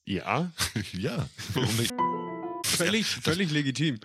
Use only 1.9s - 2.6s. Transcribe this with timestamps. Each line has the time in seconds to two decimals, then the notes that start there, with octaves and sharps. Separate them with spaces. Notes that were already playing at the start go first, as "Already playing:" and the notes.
Already playing: B3
1.98 F3 B5
2.13 A4
2.27 E4
2.43 F4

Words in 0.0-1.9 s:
Ja, ja, warum nicht?